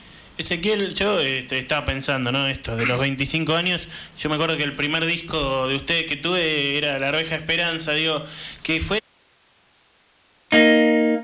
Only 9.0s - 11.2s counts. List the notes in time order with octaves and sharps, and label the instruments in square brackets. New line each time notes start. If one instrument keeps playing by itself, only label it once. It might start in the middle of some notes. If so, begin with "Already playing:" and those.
[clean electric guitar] A#3 D#4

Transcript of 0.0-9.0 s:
Ezequiel, yo este, estaba pensando, ¿no? Esto, de los 25 años, yo me acuerdo que el primer disco de ustedes que tuve era La Oveja Esperanza, digo, que fue